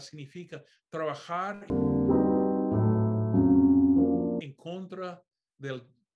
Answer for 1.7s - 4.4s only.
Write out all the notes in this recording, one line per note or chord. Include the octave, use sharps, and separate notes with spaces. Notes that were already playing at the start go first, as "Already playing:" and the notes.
Already playing: F2 D3 G3 A#3
G3 C4 D#4 F#4 B4
A2 F#3 A3
F2 C#3 F#3
F3 A#3 D4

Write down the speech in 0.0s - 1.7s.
significa trabajar